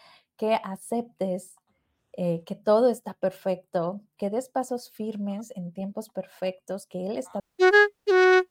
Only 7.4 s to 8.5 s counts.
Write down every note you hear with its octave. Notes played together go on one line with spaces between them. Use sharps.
F#4
G#4
G#4
F#4